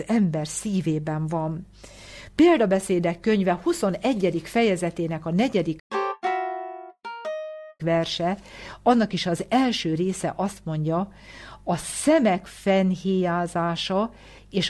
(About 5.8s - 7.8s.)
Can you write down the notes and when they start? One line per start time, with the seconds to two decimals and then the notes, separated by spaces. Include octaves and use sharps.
5.91 G4 A4 C5 C#5
6.23 F4 F#4 E5 B5
7.05 A#4
7.25 D#5